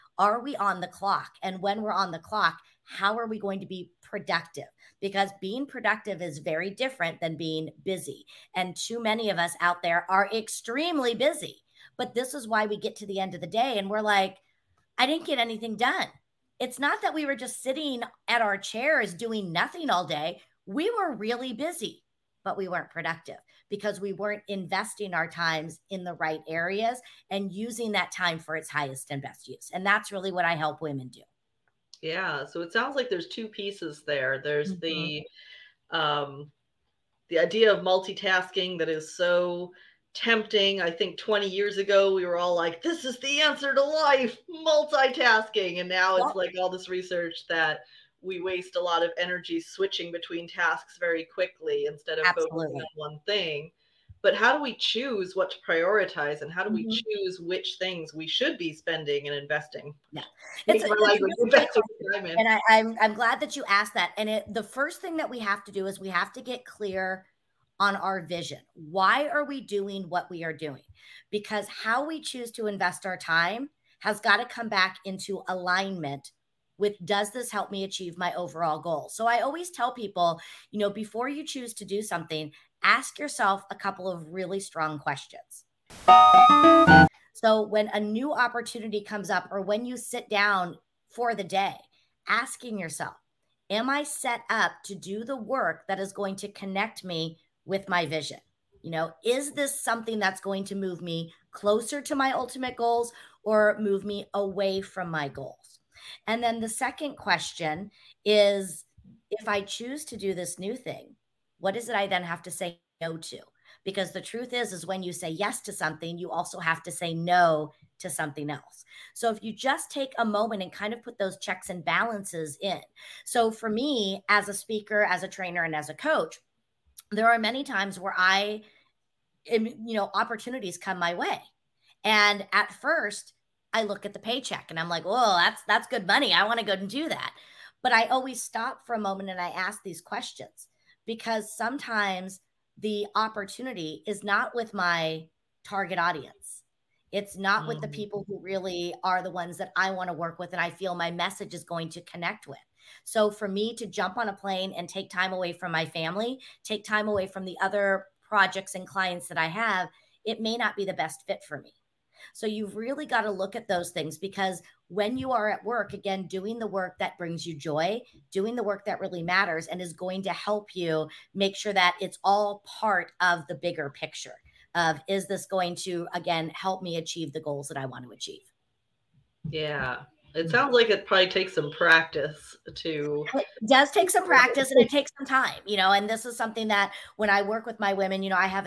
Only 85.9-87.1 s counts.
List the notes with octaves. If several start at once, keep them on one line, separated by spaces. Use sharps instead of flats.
D#5 F#5 A#5 D#6
F#5 G5
D4
E4
F2 D#3 E4 G5 A#5 F#6